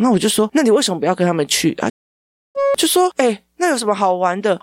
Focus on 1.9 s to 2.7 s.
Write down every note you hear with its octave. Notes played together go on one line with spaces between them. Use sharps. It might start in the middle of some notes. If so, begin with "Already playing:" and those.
C#5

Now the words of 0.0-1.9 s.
那我就说，那你为什么不要跟他们去啊？